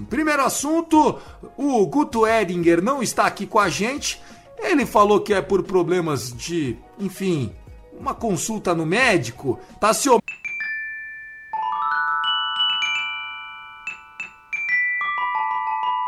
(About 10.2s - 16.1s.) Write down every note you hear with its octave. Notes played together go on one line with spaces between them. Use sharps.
E7
D7
A6
A5
B5
D6
E6
F#6
E6
F#7
F#7
E7
D7
E7
E7
E7
D7
B6
D6
B5
A5
B5
A5
B5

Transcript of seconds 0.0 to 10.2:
Primeiro assunto, o Guto Edinger não está aqui com a gente, ele falou que é por problemas de, enfim, uma consulta no médico, tá, senhor?